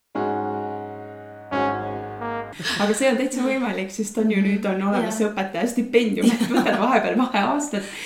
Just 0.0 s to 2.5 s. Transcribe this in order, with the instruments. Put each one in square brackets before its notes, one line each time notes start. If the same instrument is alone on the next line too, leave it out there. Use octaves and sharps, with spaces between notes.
[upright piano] G#2 G#3 C#4 F#4
[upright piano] G#1 G#2 G#3 F#4 [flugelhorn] C#4
[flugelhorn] A#3